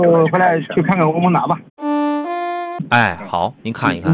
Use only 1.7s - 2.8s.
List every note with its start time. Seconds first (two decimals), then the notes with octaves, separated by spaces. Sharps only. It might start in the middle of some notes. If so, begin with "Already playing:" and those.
1.81 D4
2.27 F4